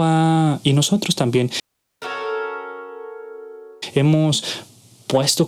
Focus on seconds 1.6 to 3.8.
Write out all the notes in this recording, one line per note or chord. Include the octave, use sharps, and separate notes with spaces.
C#4 F#4 A4 A#4